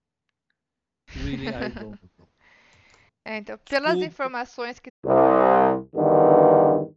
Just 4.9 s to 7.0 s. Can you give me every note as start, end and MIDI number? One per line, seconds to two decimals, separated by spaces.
5.05 5.76 36
5.95 6.81 40
5.95 6.81 43
5.95 6.81 50
5.95 6.81 51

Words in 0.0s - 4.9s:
Really, I don't know. É, então, pelas o... informações que